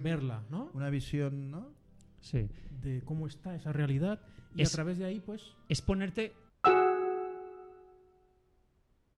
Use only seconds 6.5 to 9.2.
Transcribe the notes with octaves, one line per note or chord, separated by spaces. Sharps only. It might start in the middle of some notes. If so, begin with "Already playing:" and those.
F#4 G#4 F#5 E6